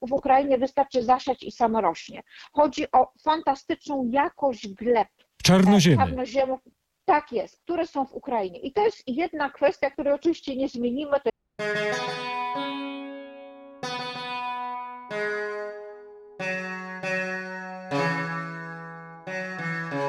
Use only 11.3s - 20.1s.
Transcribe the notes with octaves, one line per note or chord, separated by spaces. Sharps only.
G#3
G#3
B3
B3
C#4
B3
B3
B3
G#3
F#3
F#3
C#3
E3
F#3
E3
C#3